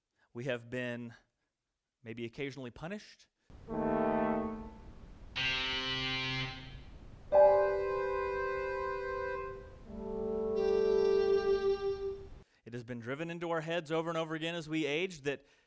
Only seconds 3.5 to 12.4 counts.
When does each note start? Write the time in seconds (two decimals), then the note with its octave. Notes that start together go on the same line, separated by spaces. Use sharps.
3.69 D#2 A3
5.36 C3
7.32 G4 B4 C5 D5 G#5
9.88 G3 A3
10.55 G4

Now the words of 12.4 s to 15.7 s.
It has been driven into our heads over and over again as we age that